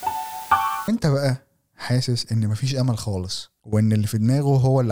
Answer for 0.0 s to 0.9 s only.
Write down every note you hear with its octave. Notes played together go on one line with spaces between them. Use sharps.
F#5 A5
G5 A5 C#6 D6 E6 F#6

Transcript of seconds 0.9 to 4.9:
أنت بقى حاسس إن مفيش أمل خالص وإن اللي في دماغه هو اللي